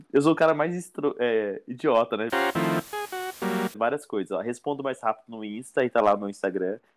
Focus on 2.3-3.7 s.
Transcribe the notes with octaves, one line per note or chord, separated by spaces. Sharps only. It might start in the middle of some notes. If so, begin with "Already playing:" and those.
C#4 F4 G4 C5 F#5 A#5
D#3 F3 A3 C4 E4
G#4
F#4
F#3 G3 A#3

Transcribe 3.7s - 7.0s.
Várias coisas. Ó. Respondo mais rápido no Insta e tá lá no Instagram